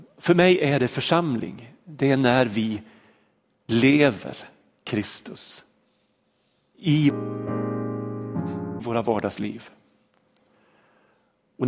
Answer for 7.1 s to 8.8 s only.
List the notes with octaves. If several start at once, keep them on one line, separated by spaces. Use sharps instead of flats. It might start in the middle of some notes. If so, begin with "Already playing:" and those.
Already playing: A#2 G#3 C4 D#4 G4
A#2 G#3 C4 D#4 G4
G2 F3 G#3 C#4